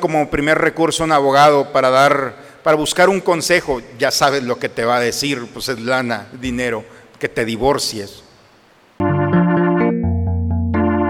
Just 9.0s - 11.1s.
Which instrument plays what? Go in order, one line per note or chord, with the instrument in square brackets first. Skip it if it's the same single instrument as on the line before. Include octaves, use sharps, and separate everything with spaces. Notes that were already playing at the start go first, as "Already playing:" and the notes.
Already playing: [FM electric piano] G2 [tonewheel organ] D4 F4
[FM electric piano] D3
F3
F3
A#3
F2
F2
F2
[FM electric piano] A3 [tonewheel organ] D4 F4